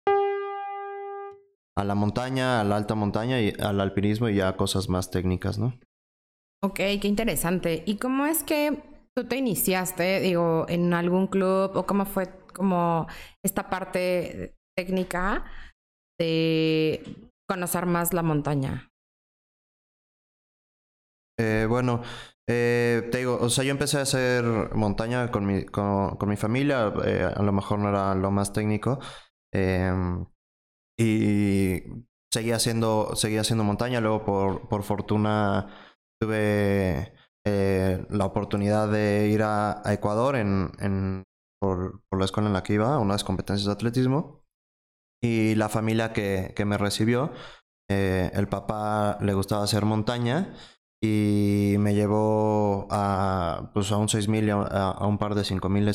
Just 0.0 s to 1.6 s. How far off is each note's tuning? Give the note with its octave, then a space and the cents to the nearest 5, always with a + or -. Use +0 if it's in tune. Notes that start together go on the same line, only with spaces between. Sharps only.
G4 +35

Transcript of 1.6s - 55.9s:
a la montaña, a la alta montaña y al alpinismo y ya a cosas más técnicas, ¿no? Ok, qué interesante. ¿Y cómo es que tú te iniciaste, digo, en algún club o cómo fue como esta parte técnica de conocer más la montaña? Eh, bueno, eh, te digo, o sea, yo empecé a hacer montaña con mi, con, mi familia, eh, a lo mejor no era lo más técnico, em, y seguía haciendo, seguía haciendo montaña, luego por, por fortuna tuve la oportunidad de ir a, Ecuador en, en por, por, la escuela en la que iba, unas competencias de atletismo, y la familia que, que me recibió, el papá le gustaba hacer montaña, y me llevó a, pues a un 6000 y a, a un par de 5000